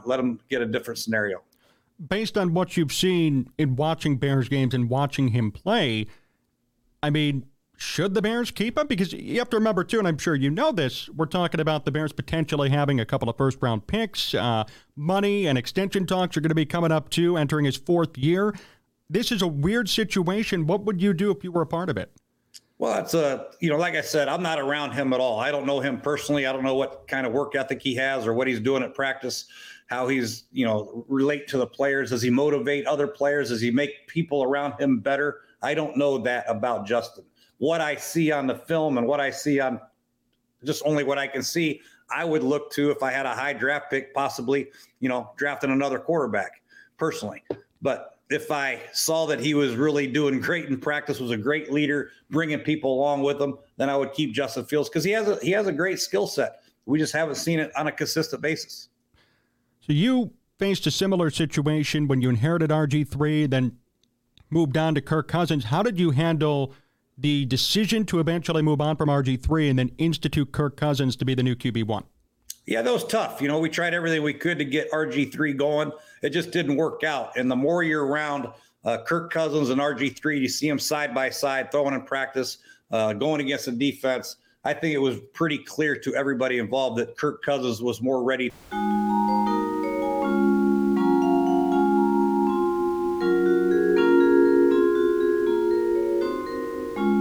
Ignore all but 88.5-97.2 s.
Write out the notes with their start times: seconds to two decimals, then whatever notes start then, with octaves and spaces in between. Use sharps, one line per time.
88.71 G#3 D#4 F#4 G#5
88.91 G#5
89.09 A#5
89.28 C5
89.46 A#3 D#4 F#4 A#4
89.83 C#5
90.02 G#5
90.22 G#3 C#4 F4
90.96 F#3 A#3 C#4 F4 G#5
91.22 F5
91.47 F#5
91.72 G#3 C#4 F4 G#5
91.97 A#5
92.21 G#5
92.47 C4 F4
93.21 F#3 C#4 F4 A#4
93.46 F#4
93.71 G#4
93.97 A#3 C#4 F4 A#4
94.20 G#4
94.45 A#4
94.71 C4 F4 G#4
94.95 F#4
95.20 G#4
95.47 A#3 F4 G#4
95.71 A#4
95.95 C#5
96.21 C4 D#4 F#4 C5
96.46 A#4
96.96 G#3 C#4 F4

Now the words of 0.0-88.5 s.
Let him get a different scenario based on what you've seen in watching Bears games and watching him play, I mean, should the Bears keep him? Because you have to remember, too, and I'm sure you know this, we're talking about the Bears potentially having a couple of first round picks. Uh, money and extension talks are going to be coming up, too, entering his fourth year. This is a weird situation. What would you do if you were a part of it? Well, that's a, you know, like I said, I'm not around him at all. I don't know him personally. I don't know what kind of work ethic he has or what he's doing at practice how he's you know relate to the players. Does he motivate other players? Does he make people around him better? I don't know that about justin. What i see on the film and what i see on just only what i can see i would look to if i had a high draft pick possibly you know drafting another quarterback personally. But if I saw that he was really doing great in practice, was a great leader, bringing people along with him, then I would keep Justin Fields because he has a he has a great skill set. We just haven't seen it on a consistent basis. So you faced a similar situation when you inherited RG3, then moved on to Kirk Cousins. How did you handle the decision to eventually move on from RG3 and then institute Kirk Cousins to be the new QB1? Yeah, that was tough. You know, we tried everything we could to get RG3 going. It just didn't work out. And the more you're around uh, Kirk Cousins and RG3, you see them side by side, throwing in practice, uh, going against the defense. I think it was pretty clear to everybody involved that Kirk Cousins was more ready